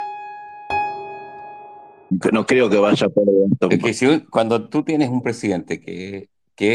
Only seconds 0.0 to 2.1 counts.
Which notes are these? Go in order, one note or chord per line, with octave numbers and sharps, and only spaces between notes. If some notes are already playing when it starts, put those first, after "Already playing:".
Already playing: G#5
G#5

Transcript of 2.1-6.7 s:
No creo que vaya por el Es que cuando tú tienes un presidente que, que